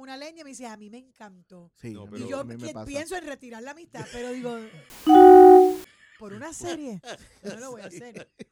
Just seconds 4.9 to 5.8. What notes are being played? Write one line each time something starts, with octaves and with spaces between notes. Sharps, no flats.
D#4 F#4 F#5 G5